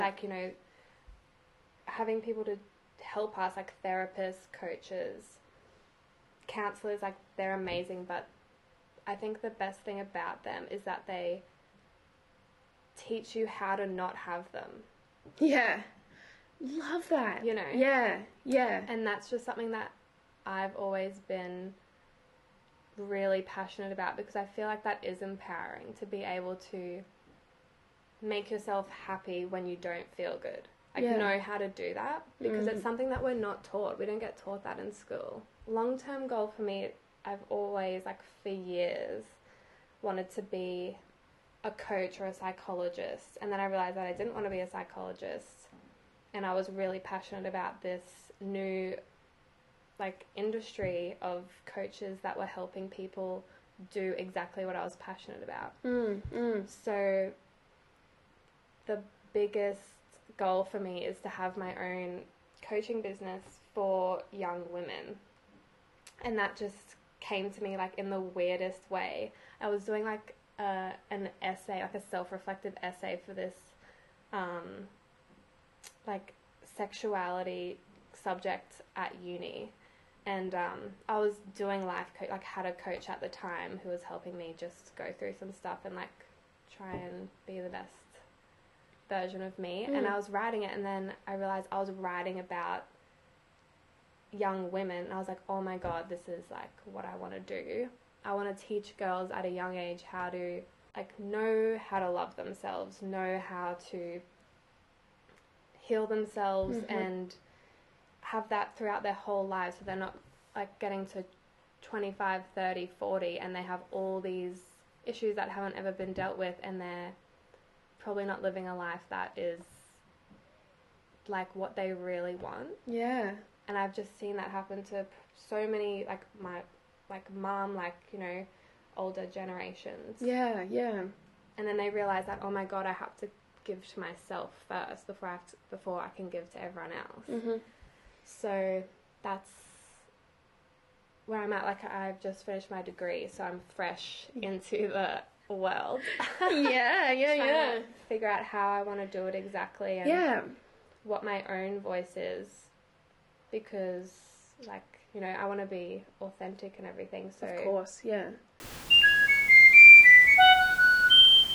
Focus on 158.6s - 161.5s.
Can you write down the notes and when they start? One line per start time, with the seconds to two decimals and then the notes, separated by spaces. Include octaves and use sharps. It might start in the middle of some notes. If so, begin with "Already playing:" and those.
158.91 F7
159.03 G#6
159.28 C#7
159.48 C7
159.73 D7
160.04 B6
160.27 C#7
160.38 F#5
160.59 F#6
160.77 F#6
161.10 G7